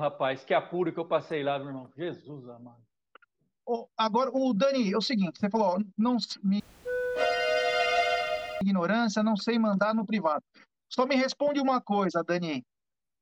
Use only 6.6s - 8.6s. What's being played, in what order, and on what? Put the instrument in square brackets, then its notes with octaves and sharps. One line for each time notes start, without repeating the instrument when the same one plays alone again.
[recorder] B4
[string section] D#5 F5